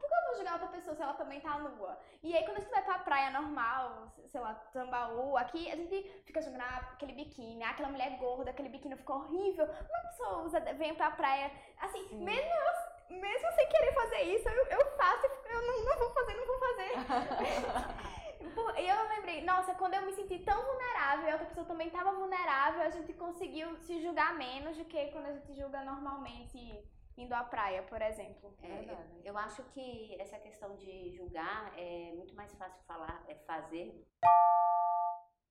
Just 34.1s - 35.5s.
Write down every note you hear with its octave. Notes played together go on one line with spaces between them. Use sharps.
F5 A5 D6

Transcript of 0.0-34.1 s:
que eu vou julgar outra pessoa se ela também tá nua? E aí quando a gente vai pra praia normal, sei lá, Tambaú, aqui, a gente fica jogando aquele biquíni, aquela mulher gorda, aquele biquíni ficou horrível. Uma pessoa usa, vem pra praia, assim, Sim. mesmo eu mesmo sem querer fazer isso, eu, eu faço, eu não, não vou fazer, não vou fazer. E eu lembrei, nossa, quando eu me senti tão vulnerável e a outra pessoa também estava vulnerável, a gente conseguiu se julgar menos do que quando a gente julga normalmente indo à praia, por exemplo. É, eu, acho que essa questão de julgar é muito mais fácil falar, é fazer,